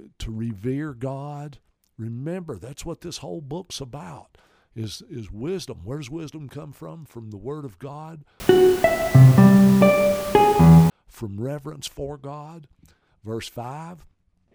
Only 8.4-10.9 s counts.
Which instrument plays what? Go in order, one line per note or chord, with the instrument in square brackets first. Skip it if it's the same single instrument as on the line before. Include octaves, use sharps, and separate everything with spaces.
[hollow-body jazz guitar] F#4
E5
C3
G3
D5
G#4
E2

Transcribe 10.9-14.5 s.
from reverence for God. Verse 5,